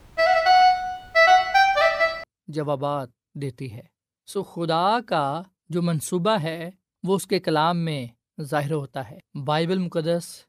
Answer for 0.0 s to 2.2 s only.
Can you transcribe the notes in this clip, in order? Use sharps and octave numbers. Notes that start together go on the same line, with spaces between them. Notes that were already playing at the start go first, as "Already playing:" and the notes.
E5
F#5
E5
F#5
E5
F#5
G5
D5
E5
E5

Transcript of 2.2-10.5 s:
جوابات دیتی ہے۔ سو خدا کا جو منصوبہ ہے، وہ اس کے کلام میں ظاہر ہوتا ہے۔ بائبل مقدس